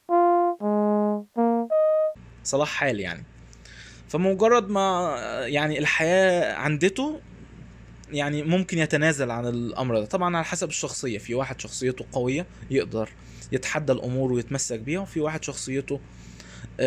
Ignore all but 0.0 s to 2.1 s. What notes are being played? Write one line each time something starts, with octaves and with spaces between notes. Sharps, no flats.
F4
G#3
A#3
D#5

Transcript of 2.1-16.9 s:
صلاح حال يعني. فمجرد ما يعني الحياة عندته يعني ممكن يتنازل عن الأمر ده. طبعا على حسب الشخصية في واحد شخصيته قوية يقدر يتحدى الأمور ويتمسك بيها وفي واحد شخصيته